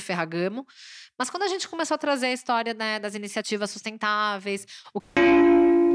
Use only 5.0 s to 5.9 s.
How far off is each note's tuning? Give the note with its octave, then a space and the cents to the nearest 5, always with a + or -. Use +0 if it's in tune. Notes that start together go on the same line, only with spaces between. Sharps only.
D4 -40 F4 -25